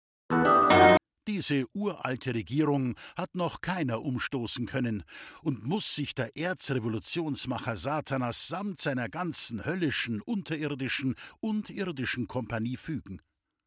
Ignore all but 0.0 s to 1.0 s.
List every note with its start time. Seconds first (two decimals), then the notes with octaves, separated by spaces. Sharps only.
0.30 E2 A4 B4 F#5
0.45 D4 G4 E5 D#6
0.70 F#2 D#4 F4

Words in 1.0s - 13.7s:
Diese uralte Regierung hat noch keiner umstoßen können und muss sich der Erzrevolutionsmacher Satanas samt seiner ganzen höllischen, unterirdischen und irdischen Kompanie fügen.